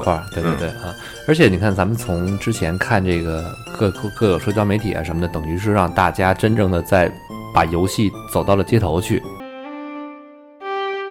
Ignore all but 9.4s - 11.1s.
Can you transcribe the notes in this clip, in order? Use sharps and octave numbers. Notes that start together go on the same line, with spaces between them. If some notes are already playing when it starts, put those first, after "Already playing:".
Already playing: C4
D4
G4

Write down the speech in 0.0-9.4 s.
块儿，对对嗯对啊！而且你看，咱们从之前看这个各各各有社交媒体啊什么的，等于是让大家真正的在把游戏走到了街头去，